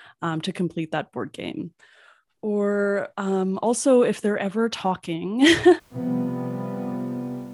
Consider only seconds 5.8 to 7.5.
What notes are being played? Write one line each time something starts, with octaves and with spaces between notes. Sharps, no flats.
C3 F3 G3 B3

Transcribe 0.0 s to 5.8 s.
um, to complete that board game. Or um, also if they're ever talking